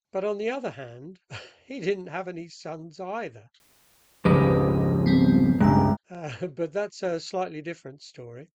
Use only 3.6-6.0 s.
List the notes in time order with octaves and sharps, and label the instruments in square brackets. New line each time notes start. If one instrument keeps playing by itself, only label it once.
[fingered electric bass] F1 C#2 G#2 [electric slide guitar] F3 G4 D#5 [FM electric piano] B4
[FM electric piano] G3 B3 C4
[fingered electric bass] G1 C#2 G2 [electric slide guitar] G#3 [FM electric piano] E5 G5 A#5